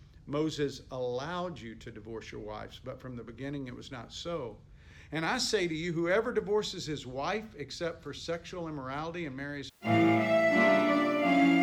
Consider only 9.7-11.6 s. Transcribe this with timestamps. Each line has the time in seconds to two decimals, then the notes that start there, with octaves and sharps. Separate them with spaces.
9.85 A2 E3 G3 F5
10.19 E5
10.53 C#3 G3 A#3 D4 F4
10.88 D5
11.22 F3 C#4 E4 F5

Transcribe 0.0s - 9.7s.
Moses allowed you to divorce your wives, but from the beginning it was not so. And I say to you, whoever divorces his wife except for sexual immorality and marries